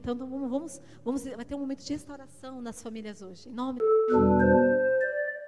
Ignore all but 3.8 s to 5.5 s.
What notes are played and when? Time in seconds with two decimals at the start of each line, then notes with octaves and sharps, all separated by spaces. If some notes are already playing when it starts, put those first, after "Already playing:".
Already playing: A4
4.10 E2 B2 G3 D4 B4
4.40 C5
5.01 D5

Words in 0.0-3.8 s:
Então vamos, vamos, vamos, vai ter um momento de restauração nas famílias hoje, em nome